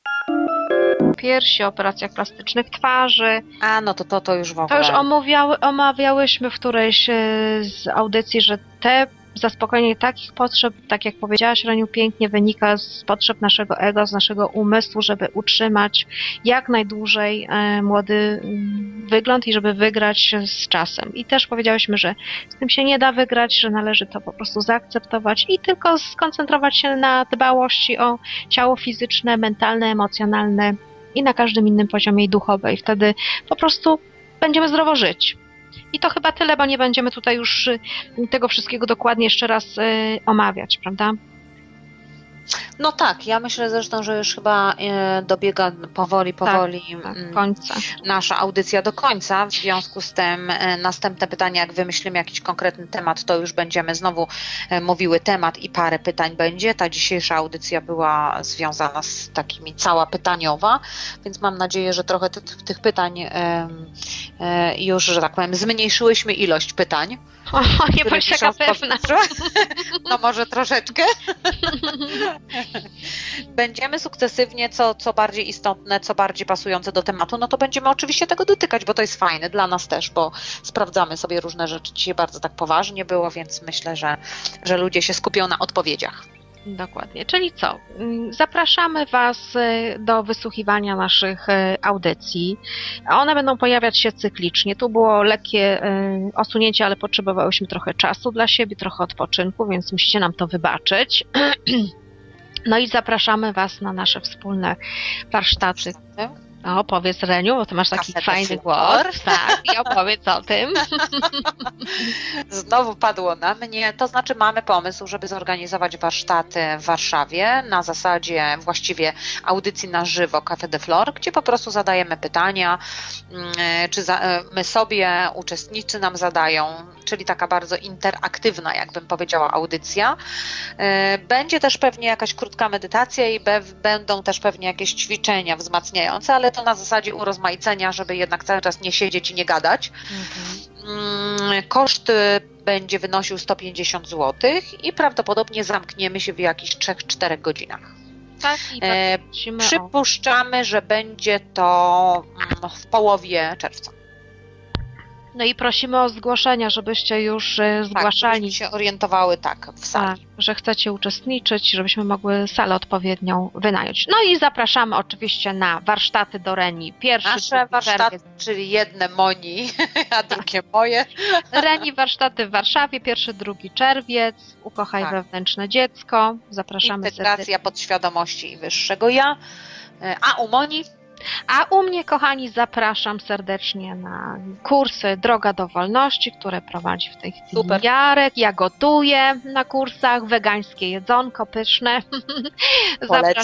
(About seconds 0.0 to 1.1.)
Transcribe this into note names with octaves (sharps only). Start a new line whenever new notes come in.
G#5 F6
D4 E4 F5
E5 E6
F4 G4 C5 D5 G#6
E3 A3 B3 C4 D#4 F#4